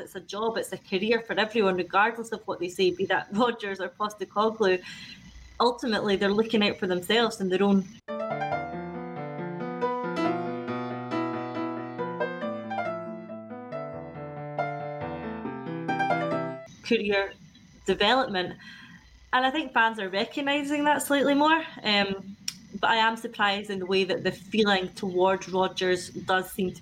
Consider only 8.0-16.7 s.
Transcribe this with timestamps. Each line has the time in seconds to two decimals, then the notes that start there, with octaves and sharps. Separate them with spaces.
8.08 A3 D5
8.19 E5
8.30 D3 F5
8.41 G5
8.51 E2 F5
8.72 F3
8.94 B3
9.16 D3
9.38 F3
9.60 B3
9.81 B3 B4
10.03 F3
10.16 E4
10.24 B2 F4
10.46 B3
10.68 B2
10.90 B2
11.11 B2 E4
11.33 B2
11.55 B2 E4
11.76 B2
11.98 F3 B4
12.20 B3 C5
12.41 A2 D5
12.63 A2
12.70 G5
12.78 F5
12.85 F3 E5
13.06 A2
13.29 A2 E5
13.50 B3
13.71 D3 E5
13.92 E2
14.14 D3
14.36 D3
14.57 D3 F5
14.80 D3
15.01 E2
15.23 A3
15.45 C3
15.66 E3
15.88 C3 G5
15.99 G5
16.10 E3 F5
16.21 D5
16.31 C3 E5